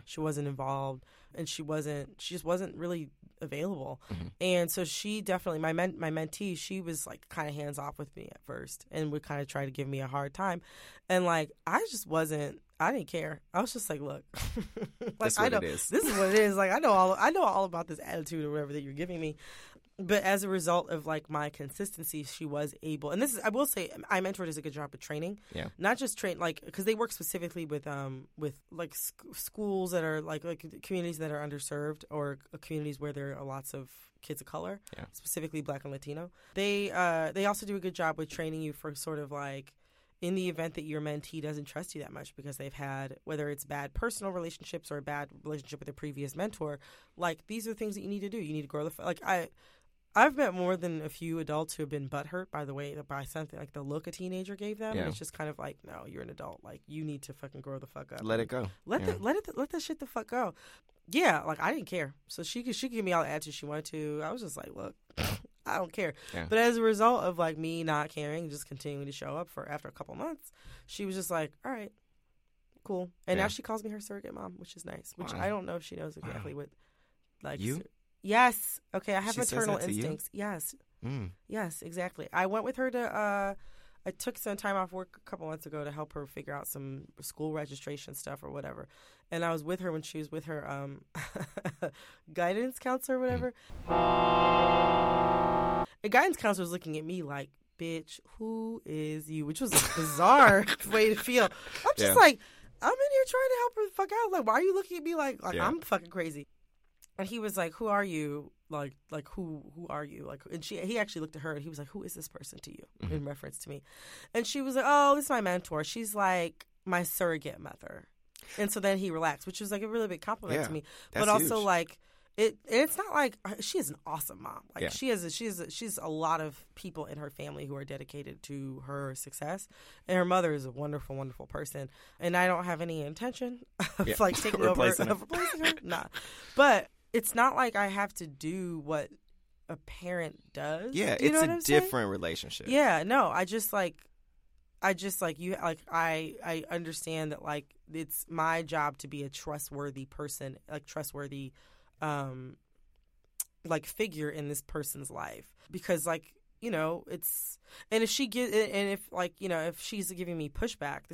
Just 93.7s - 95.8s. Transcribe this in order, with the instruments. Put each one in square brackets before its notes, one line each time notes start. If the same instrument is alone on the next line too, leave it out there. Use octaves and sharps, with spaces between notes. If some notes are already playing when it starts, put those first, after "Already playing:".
[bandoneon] B2 E3 F3 [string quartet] C5 F5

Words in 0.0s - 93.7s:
she wasn't involved and she wasn't she just wasn't really available Mm-hmm. and so she definitely my men, my mentee she was like kind of hands off with me at first and would kind of try to give me a hard time and like i just wasn't i didn't care. I was just like look. Like That's i what know. it is. this is what it is. Like i know all i know all about this attitude or whatever that you're giving me. But as a result of like my consistency she was able and this is i will say iMentor does a good job of training. Yeah. not just train like because they work specifically with um with like sc- schools that are like like communities that are underserved or communities where there are lots of kids of color Yeah. specifically black and latino. They uh they also do a good job with training you for sort of like in the event that your mentee doesn't trust you that much because they've had whether it's bad personal relationships or a bad relationship with a previous mentor like these are things that you need to do you need to grow the like i I've met more than a few adults who have been butthurt by the way by something like the look a teenager gave them. Yeah. And it's just kind of like, no, you're an adult. Like you need to fucking grow the fuck up. let it go Let Yeah. the let it let that shit the fuck go. Yeah, like I didn't care. So she could she could give me all the answers she wanted to. I was just like, look, I don't care. Yeah. But as a result of like me not caring, just continuing to show up for after a couple months, she was just like, all right, cool. And Yeah. now she calls me her surrogate mom, which is nice. Which Wow. I don't know if she knows exactly what like You? sur- Yes. Okay, I have She maternal instincts. Yes. Mm. Yes, exactly. I went with her to. uh I took some time off work a couple months ago to help her figure out some school registration stuff or whatever, and I was with her when she was with her um guidance counselor or whatever.